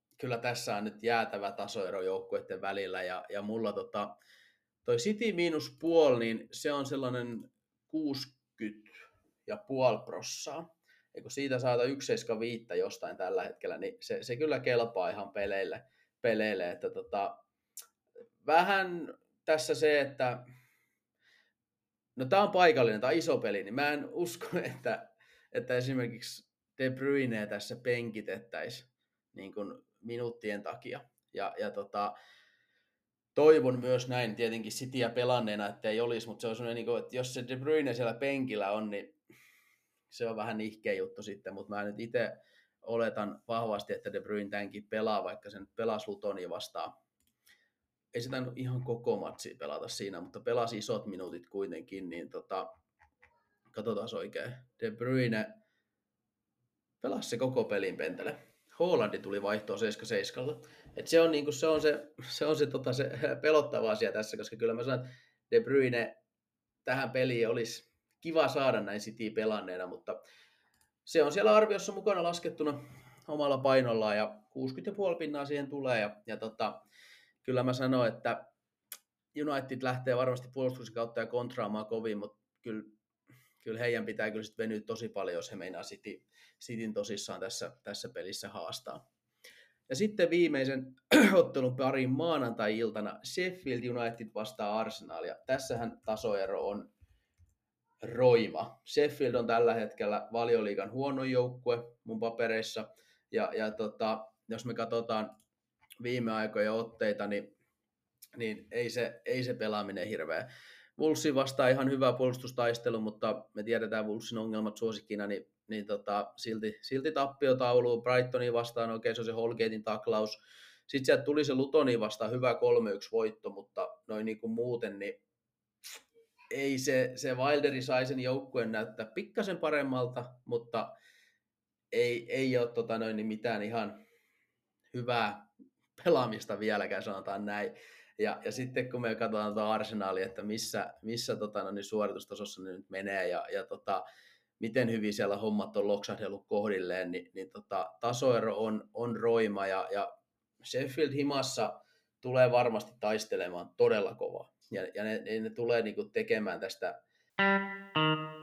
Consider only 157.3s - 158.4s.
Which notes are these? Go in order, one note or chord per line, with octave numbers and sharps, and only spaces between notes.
G3
D#3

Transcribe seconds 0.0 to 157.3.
kyllä tässä on nyt jäätävä tasoero joukkueiden välillä ja, ja mulla tota, toi City miinus puoli, niin se on sellainen 60 ja puoli prossaa. Ja kun siitä saata 1,75 jostain tällä hetkellä, niin se, se kyllä kelpaa ihan peleille. peleille että tota, vähän tässä se, että no tämä on paikallinen, tämä on iso peli, niin mä en usko, että, että esimerkiksi De Bruyne tässä penkitettäisiin niin minuuttien takia. Ja, ja tota, toivon myös näin tietenkin Cityä pelanneena, että ei olisi, mutta se on sellainen, niin kuin, että jos se De Bruyne siellä penkillä on, niin se on vähän ihkeä juttu sitten, mutta mä nyt itse oletan vahvasti, että De Bruyne tämänkin pelaa, vaikka sen pelasi Lutoni vastaan. Ei tainnut ihan koko matsi pelata siinä, mutta pelasi isot minuutit kuitenkin, niin tota, katsotaan oikein. De Bruyne pelasi se koko pelin pentele. Hollandi tuli vaihtoon 7 Et se on, niinku, se, on se, se, on se, tota, se pelottava asia tässä, koska kyllä mä sanon, että De Bruyne tähän peliin olisi kiva saada näin City pelanneena, mutta se on siellä arviossa mukana laskettuna omalla painollaan ja 60,5 pinnaa siihen tulee. Ja, ja tota, kyllä mä sanon, että United lähtee varmasti puolustuksen kautta ja kontraamaan kovin, mutta kyllä, kyllä heidän pitää kyllä sitten venyä tosi paljon, jos he meinaa City, Cityn tosissaan tässä, tässä pelissä haastaa. Ja sitten viimeisen ottelun parin maanantai-iltana Sheffield United vastaa Arsenalia. Tässähän tasoero on roima. Sheffield on tällä hetkellä valioliigan huono joukkue mun papereissa. Ja, ja tota, jos me katsotaan viime aikoja otteita, niin, niin ei, se, ei se pelaaminen hirveä. Wolvesin vastaa ihan hyvä puolustustaistelu, mutta me tiedetään Wolvesin ongelmat suosikkina, niin, niin tota, silti, silti tappiotaulu. Brightonin vastaan oikein okay, se on se Holgatein taklaus. Sitten sieltä tuli se Lutoni vastaan hyvä 3-1 voitto, mutta noin niin kuin muuten, niin ei se, se Wilderi sai sen joukkueen näyttää pikkasen paremmalta, mutta ei, ei ole tota noin, niin mitään ihan hyvää pelaamista vieläkään, sanotaan näin. Ja, ja sitten kun me katsotaan tuota arsenaalia, että missä, missä tota, no, niin suoritustasossa ne nyt menee ja, ja tota, miten hyvin siellä hommat on loksahdellut kohdilleen, niin, niin tota, tasoero on, on roima ja, ja Sheffield himassa tulee varmasti taistelemaan todella kovaa. Ja, ja ne, ne, tulee niin kuin tekemään tästä